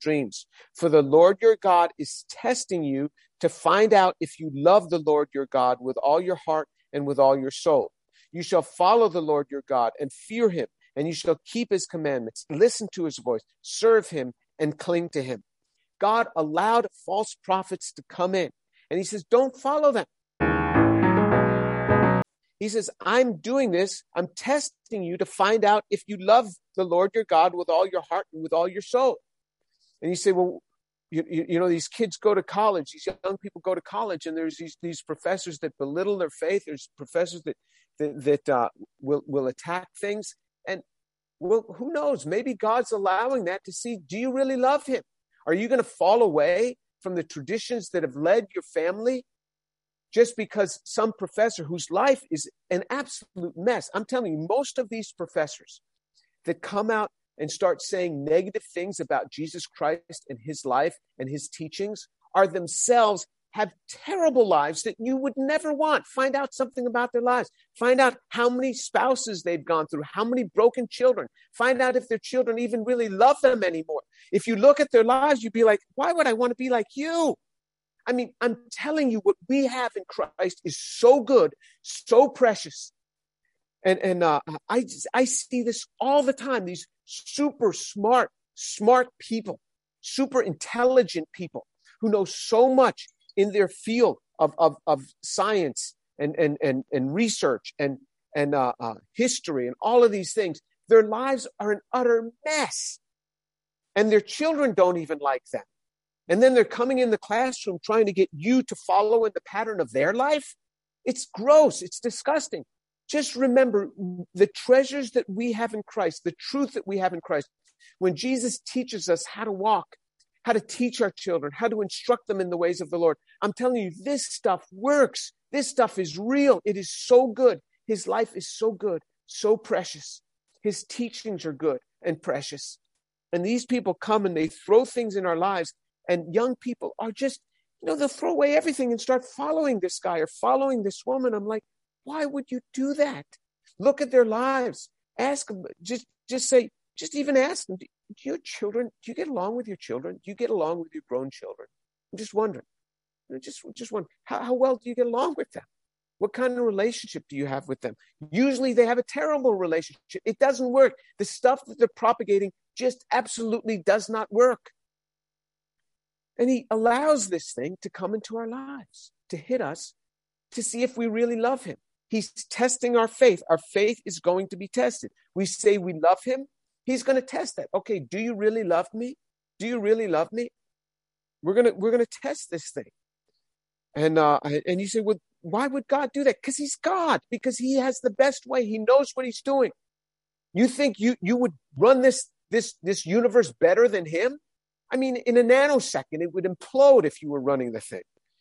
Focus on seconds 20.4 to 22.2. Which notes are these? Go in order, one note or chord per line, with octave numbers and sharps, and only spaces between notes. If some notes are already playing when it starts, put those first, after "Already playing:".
Already playing: D#2 C#3 E3 G#3
A1 A2 E3
F#3
G#3
B1 B2
C#2 B2 G#3
F#3